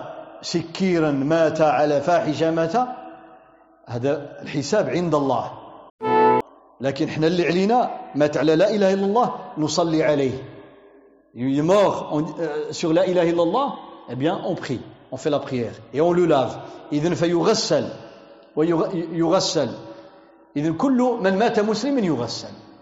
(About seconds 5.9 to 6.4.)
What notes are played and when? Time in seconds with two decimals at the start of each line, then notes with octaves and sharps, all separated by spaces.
6.03 B2 F#3 B3 E4 A4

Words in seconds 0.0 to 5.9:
سكيرا مات على فاحشة مات. هذا الحساب عند الله.